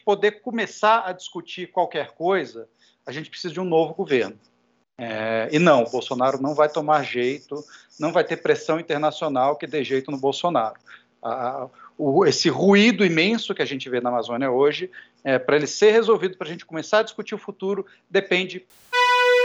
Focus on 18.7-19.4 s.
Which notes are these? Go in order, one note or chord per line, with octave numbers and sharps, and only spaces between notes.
B4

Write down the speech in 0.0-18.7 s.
poder começar a discutir qualquer coisa, a gente precisa de um novo governo. É, e não, Bolsonaro não vai tomar jeito, não vai ter pressão internacional que dê jeito no Bolsonaro. O, esse ruído imenso que a gente vê na Amazônia hoje, é, para ele ser resolvido, para a gente começar a discutir o futuro, depende